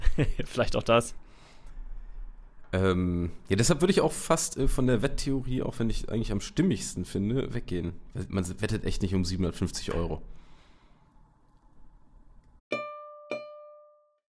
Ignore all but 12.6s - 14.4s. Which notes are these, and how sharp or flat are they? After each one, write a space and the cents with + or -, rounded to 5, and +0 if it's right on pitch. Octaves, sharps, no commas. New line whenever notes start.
D5 +20
D5 +25